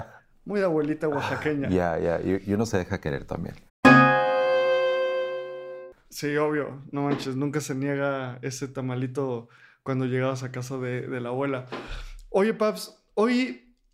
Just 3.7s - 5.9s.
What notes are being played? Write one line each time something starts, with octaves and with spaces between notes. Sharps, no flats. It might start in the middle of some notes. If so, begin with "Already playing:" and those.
C#3 A#3 C4 F#4 C5 D#5 G#5